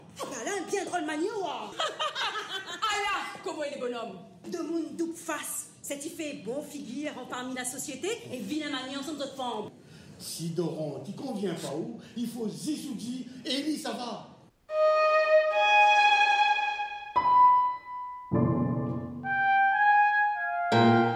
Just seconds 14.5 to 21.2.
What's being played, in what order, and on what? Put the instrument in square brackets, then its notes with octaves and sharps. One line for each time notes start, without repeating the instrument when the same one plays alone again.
[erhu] D#5
G#5
[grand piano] B5
[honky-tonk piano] F#1 B2 E3 A3 D5 C6
[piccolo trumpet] G5
G#5
F5
[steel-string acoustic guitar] A#2 G5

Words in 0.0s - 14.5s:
Ah bah là, un bien drôle manio Ah là, comment est les bonhommes De mon double face, c'est il fait bon figure en parmi la société et vilain maniant sans autre femme. Si Doron t'y convient pas où, il faut Zisouji et lui ça va.